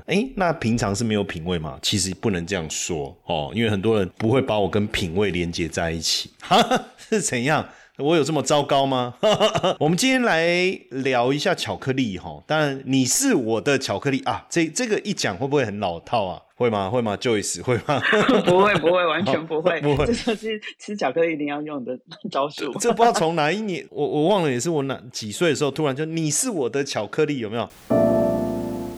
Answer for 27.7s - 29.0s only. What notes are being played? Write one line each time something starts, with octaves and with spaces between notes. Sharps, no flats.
C2 A#2 F3 A3 D4 D5 E5